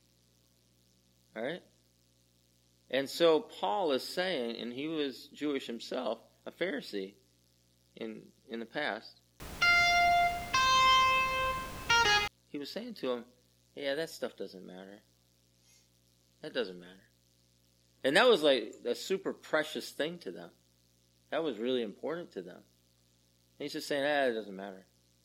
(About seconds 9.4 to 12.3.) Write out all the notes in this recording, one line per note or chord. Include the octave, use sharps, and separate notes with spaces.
F5
C5
A#4
G#4